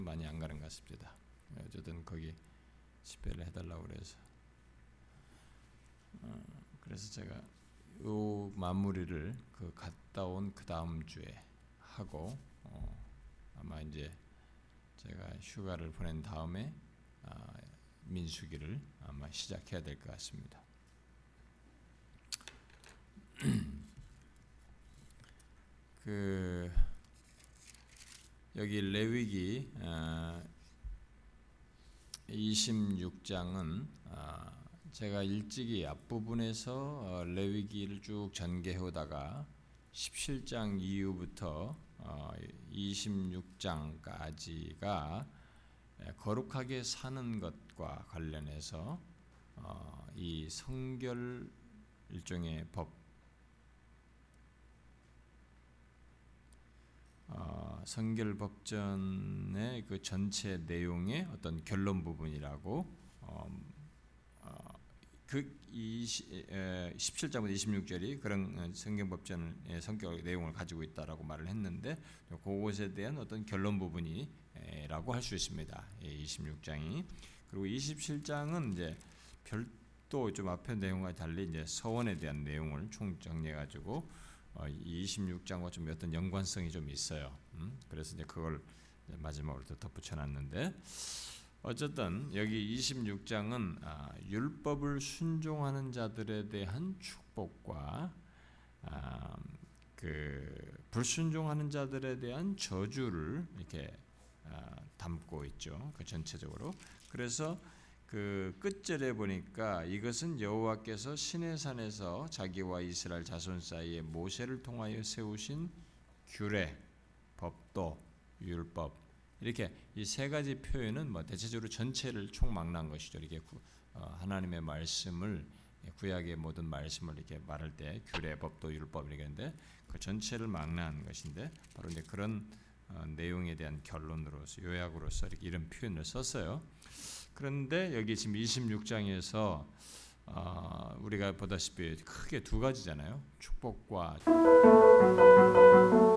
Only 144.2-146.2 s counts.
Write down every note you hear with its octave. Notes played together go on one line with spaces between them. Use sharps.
E4
B4
A3
B4
F#3
B4
F#3
B4
F#3
A3